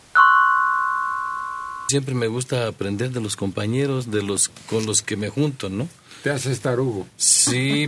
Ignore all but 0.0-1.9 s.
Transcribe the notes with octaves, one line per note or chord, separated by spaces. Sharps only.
C6 C#6 E6 F#6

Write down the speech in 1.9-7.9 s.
siempre me gusta aprender de los compañeros, de los con los que me junto, ¿no? Te haces tarugo. Sí,